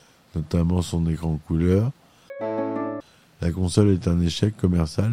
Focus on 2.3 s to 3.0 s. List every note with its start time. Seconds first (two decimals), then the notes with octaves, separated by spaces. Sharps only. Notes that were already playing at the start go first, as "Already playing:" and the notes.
Already playing: C#5
2.41 A2 E4
2.58 C#4
2.75 D4